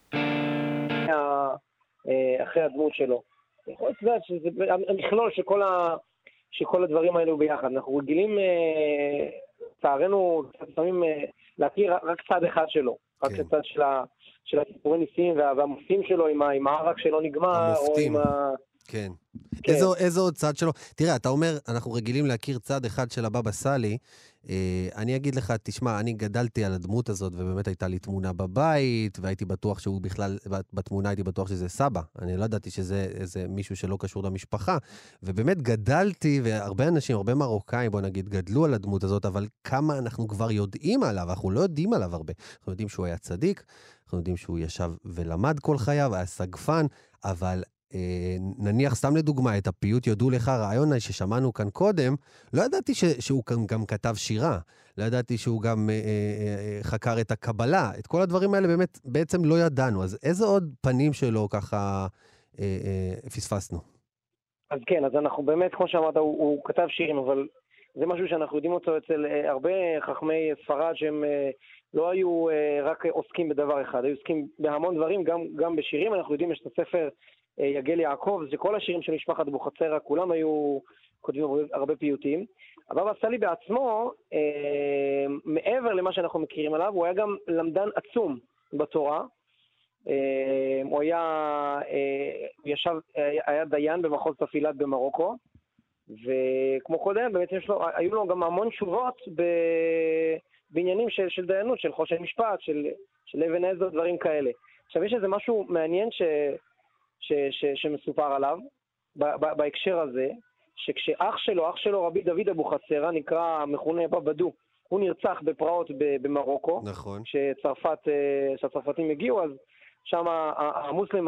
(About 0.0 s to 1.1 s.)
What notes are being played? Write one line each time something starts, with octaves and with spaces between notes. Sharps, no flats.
D3 A#3 D4
D3 A#3 D4